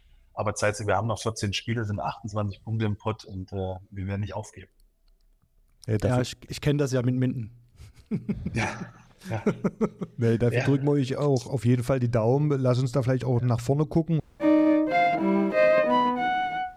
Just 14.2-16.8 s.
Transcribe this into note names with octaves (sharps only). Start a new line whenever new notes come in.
D#4 D5
C5 F5
G3 E4
C5 D#5
B3 B5
F#5